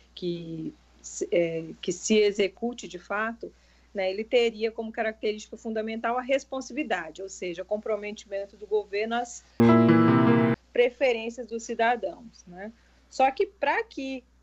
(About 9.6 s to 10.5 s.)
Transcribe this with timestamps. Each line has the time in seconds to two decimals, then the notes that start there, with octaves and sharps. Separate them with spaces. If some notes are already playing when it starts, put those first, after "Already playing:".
Already playing: A#2 A#3
9.69 E4
9.88 E3
10.08 C3
10.27 A#3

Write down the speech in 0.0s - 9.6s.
que é, que se execute de fato, né, ele teria como característica fundamental a responsividade, ou seja, o comprometimento do governo às